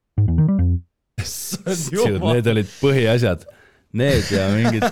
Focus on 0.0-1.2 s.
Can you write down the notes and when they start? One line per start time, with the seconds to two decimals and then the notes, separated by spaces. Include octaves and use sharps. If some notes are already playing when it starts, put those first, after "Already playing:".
0.18 G#2
0.28 E2
0.38 D#3
0.48 G3
0.59 F2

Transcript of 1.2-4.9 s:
Need olid põhiasjad, need ja mingid,